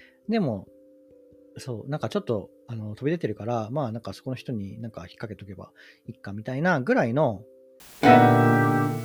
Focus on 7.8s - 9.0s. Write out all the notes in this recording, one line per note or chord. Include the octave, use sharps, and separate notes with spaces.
A#2 D3 B3 D#4 G4 E5 F#5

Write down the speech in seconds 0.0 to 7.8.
でも、そう、なんかちょっと、あの、飛び出てるから、まあなんかそこの人になんか引っ掛けとけばいいかみたいなぐらいの、